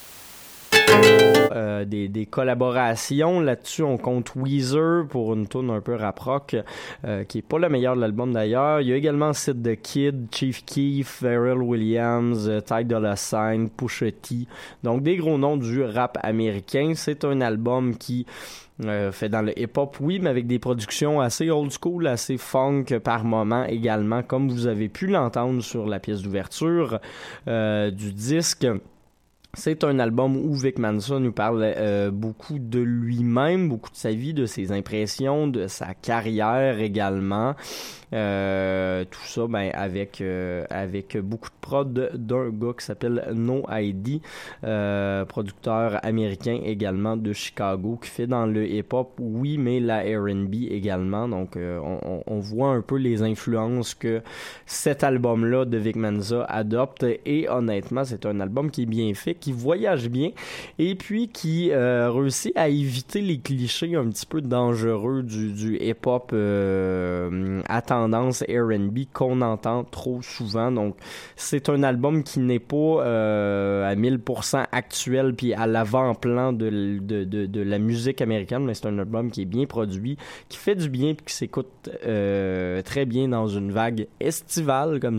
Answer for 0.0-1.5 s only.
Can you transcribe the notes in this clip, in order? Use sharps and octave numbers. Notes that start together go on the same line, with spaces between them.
A4 F#5 G#5 A5
A2 C3 G#3
E5 F#5 G5
G5
D4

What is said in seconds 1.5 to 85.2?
euh, des, des, collaborations. Là-dessus, on compte Weezer pour une tune un peu rap rock, euh, qui est pas le meilleur de l'album d'ailleurs. Il y a également Sid the Kid, Chief Keef, Pharrell Williams, Ty Dolla Sign, Pusha. Donc des gros noms du rap américain. C'est un album qui euh, fait dans le hip-hop, oui, mais avec des productions assez old school, assez funk par moment également, comme vous avez pu l'entendre sur la pièce d'ouverture euh, du disque. C'est un album où Vic Manson nous parle euh, beaucoup de lui-même, beaucoup de sa vie, de ses impressions, de sa carrière également. Euh, tout ça ben, avec euh, avec beaucoup de prod d'un gars qui s'appelle No ID, euh, producteur américain également de Chicago, qui fait dans le hip-hop, oui, mais la R&B également. Donc, euh, on, on, voit un peu les influences que cet album-là de Vic Mensa adopte. Et honnêtement, c'est un album qui est bien fait, qui voyage bien, et puis qui euh, réussit à éviter les clichés un petit peu dangereux du, du hip-hop euh, à tendance R&B qu'on entend trop souvent. Donc, c'est un album qui n'est pas euh, à 1000% actuel puis à l'avant-plan de, la musique américaine, mais c'est un album qui est bien produit, qui fait du bien puis qui s'écoute euh, très bien dans une vague estivale comme